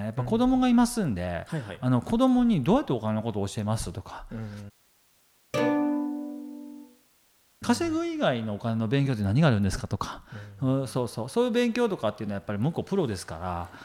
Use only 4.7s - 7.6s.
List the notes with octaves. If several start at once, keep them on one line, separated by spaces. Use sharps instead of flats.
B3 D4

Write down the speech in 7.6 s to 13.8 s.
稼ぐ以外のお金の勉強って何があるんですかとか、うん。そうそう。そういう勉強とかっていうのはやっぱり向こうプロですから